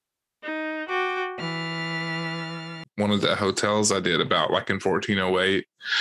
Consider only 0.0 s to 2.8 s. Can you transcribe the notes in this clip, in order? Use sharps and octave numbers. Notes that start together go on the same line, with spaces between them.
D#4
F#4 G5 D6
E3 F6 A6